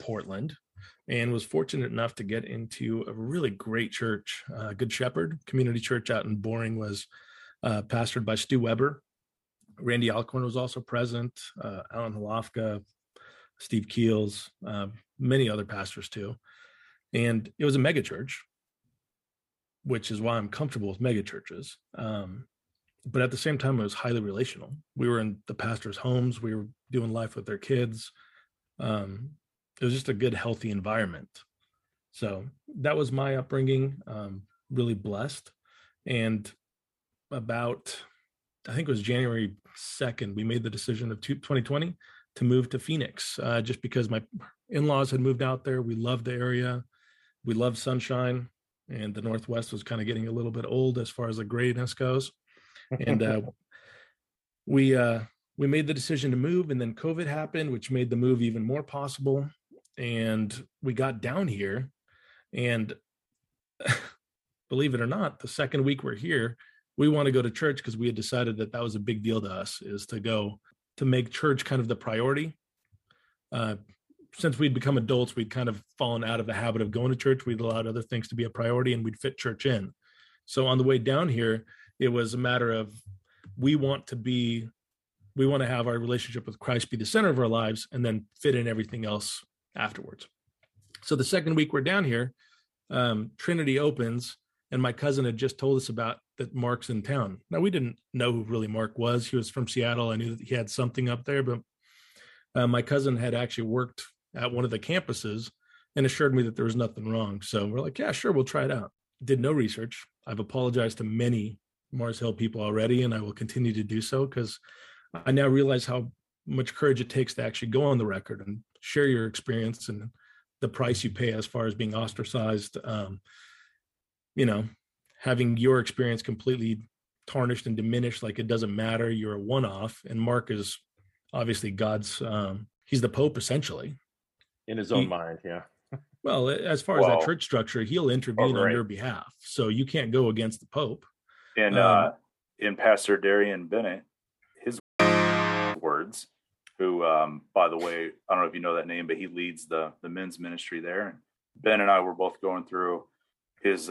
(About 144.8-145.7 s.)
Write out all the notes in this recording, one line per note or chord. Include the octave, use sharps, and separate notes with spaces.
G#2 F3 D#5 D7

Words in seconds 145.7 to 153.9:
words who, um, by the way, I don't know if you know that name, but he leads the the men's ministry there. And Ben and I were both going through his